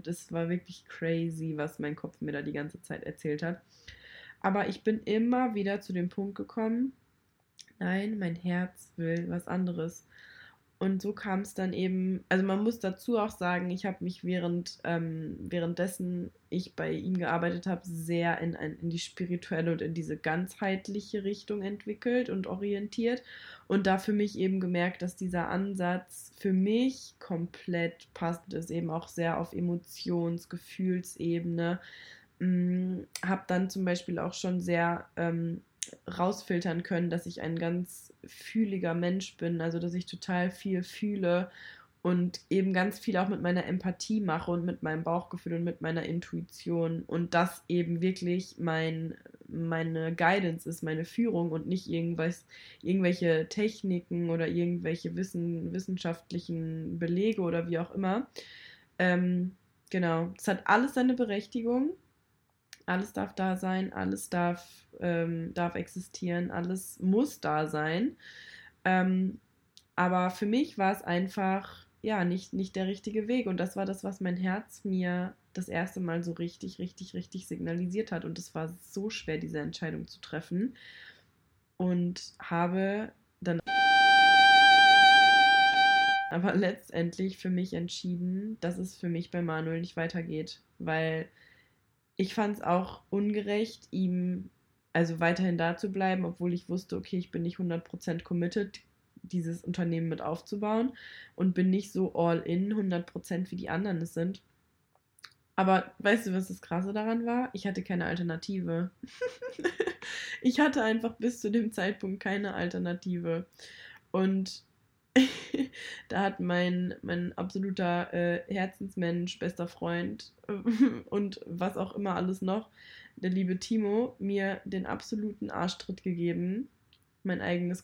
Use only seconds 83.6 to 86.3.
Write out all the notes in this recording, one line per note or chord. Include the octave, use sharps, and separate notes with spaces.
G5
G5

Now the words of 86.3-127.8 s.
aber letztendlich für mich entschieden, dass es für mich bei Manuel nicht weitergeht. Weil ich fand es auch ungerecht, ihm also weiterhin da zu bleiben, obwohl ich wusste, okay, ich bin nicht 100% committed, dieses Unternehmen mit aufzubauen und bin nicht so all in 100% wie die anderen es sind. Aber weißt du, was das Krasse daran war? Ich hatte keine Alternative. ich hatte einfach bis zu dem Zeitpunkt keine Alternative. Und da hat mein, mein absoluter äh, Herzensmensch, bester Freund und was auch immer alles noch, der liebe Timo, mir den absoluten Arschtritt gegeben, mein eigenes